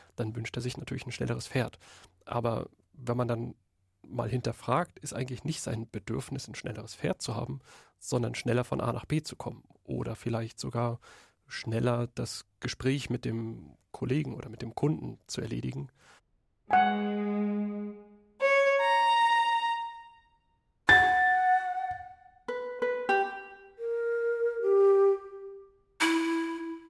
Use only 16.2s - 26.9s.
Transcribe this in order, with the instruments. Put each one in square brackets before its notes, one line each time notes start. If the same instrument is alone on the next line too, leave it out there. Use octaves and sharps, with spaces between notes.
[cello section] G#3 [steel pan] F#5 G#5
[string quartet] C#5
A#5
[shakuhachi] F#5 [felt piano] A6
[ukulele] B4
B4
G4
[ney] A#4
G4
[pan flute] E4